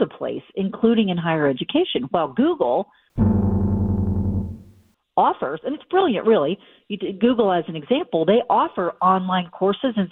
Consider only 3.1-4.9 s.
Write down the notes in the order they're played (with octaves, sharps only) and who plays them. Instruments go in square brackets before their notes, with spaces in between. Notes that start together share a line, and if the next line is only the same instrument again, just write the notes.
[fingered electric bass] F1 G2 A3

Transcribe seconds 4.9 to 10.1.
offers, and it's brilliant, really. You Google as an example, they offer online courses and